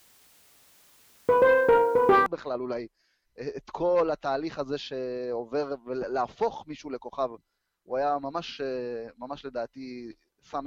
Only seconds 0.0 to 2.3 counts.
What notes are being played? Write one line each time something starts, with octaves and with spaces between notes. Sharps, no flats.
B4
C5
A#4
B4
G4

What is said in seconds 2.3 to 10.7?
בכלל אולי את כל התהליך הזה שעובר, ולהפוך מישהו לכוכב. הוא היה ממש, ממש לדעתי, שם